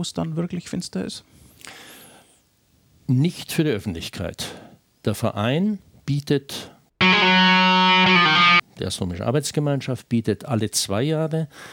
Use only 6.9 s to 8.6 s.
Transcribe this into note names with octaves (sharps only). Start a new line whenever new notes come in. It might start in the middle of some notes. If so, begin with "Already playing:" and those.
F#3
G#3
F#3
F#3
F3
D#3
F3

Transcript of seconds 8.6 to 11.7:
die Astronomische Arbeitsgemeinschaft bietet alle zwei Jahre